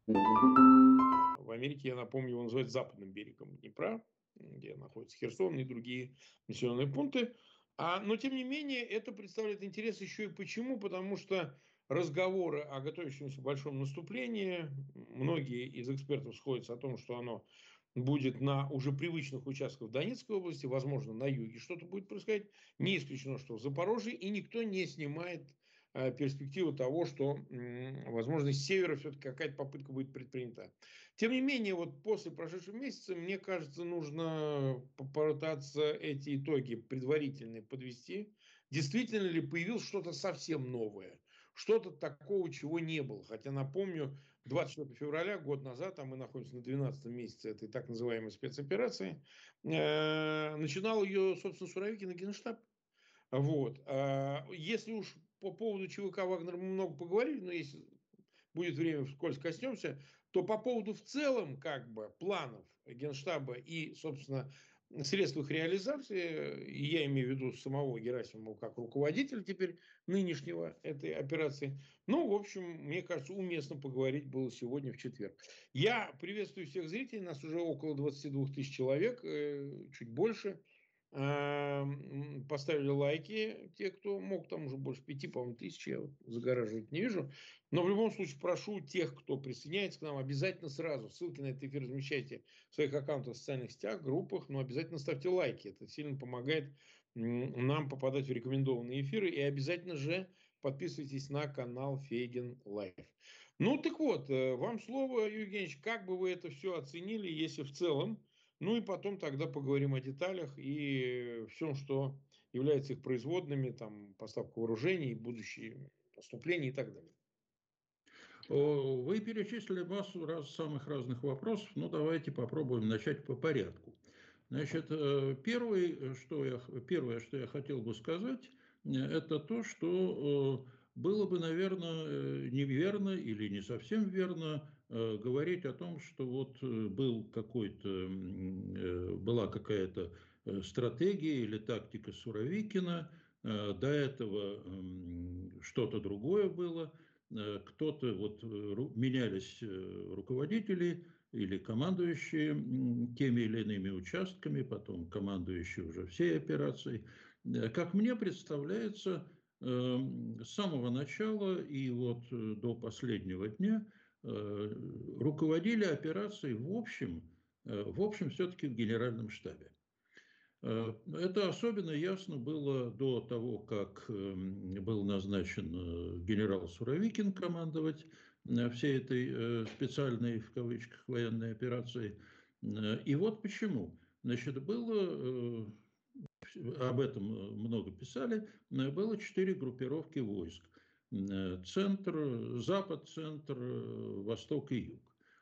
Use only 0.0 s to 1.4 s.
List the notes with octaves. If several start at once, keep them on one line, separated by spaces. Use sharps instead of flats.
A2
G2 A5
A2 B5
D6
C3
C3 E6
C6
B5